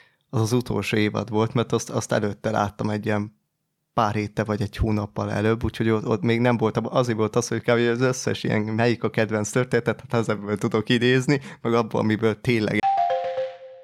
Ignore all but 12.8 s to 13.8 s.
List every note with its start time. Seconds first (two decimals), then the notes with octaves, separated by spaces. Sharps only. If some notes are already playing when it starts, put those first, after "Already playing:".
12.83 G5
12.97 F5
13.10 C5
13.24 C5
13.37 C5